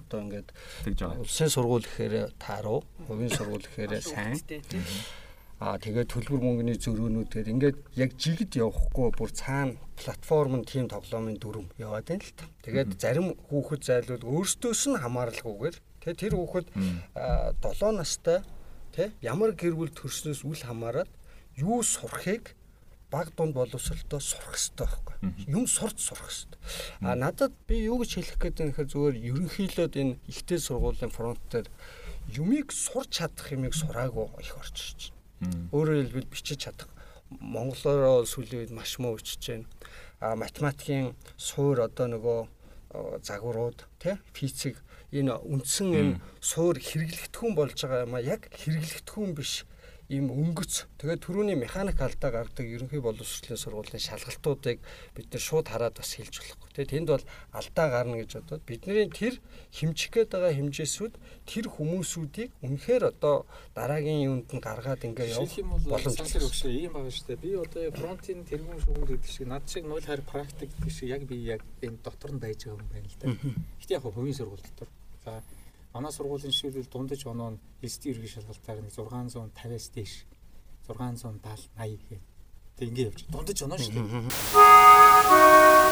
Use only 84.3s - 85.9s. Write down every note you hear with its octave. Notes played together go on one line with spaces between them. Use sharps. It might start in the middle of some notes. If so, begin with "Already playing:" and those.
G#4 F#5 A#5 D#6
D#4 F#4 E5 C#6